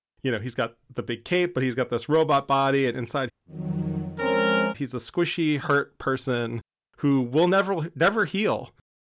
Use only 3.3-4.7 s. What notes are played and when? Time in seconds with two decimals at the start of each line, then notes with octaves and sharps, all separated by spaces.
3.45 F2 D#3 F#3
4.19 F3 G#3 C4 C#4 A#4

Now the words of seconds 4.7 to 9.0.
he's a squishy hurt person who will never never heal